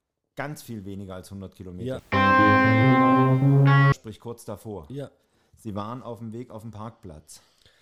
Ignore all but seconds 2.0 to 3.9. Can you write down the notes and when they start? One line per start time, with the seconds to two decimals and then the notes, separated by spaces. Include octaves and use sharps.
2.13 G2 C4
2.38 G#2
2.64 A2
2.83 C3
2.91 B2
3.12 C#3
3.15 C3
3.42 C#3
3.67 C#4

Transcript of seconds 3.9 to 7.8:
sprich kurz davor. Ja. Sie waren auf dem Weg auf dem Parkplatz.